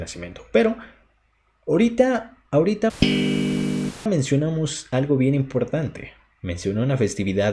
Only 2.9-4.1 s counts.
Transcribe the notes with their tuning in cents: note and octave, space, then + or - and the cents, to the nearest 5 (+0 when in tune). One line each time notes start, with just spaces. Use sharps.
D#3 -40 G3 +15 B3 +15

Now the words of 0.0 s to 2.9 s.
nacimiento. Pero ahorita, ahorita